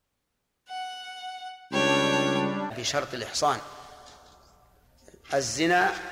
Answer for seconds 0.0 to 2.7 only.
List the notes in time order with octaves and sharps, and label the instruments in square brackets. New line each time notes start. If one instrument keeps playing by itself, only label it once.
[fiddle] F#5
[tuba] C#2 [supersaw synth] G3 D4 [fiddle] C#5 G5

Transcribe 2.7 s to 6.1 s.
بشرط الإحصان. الزنا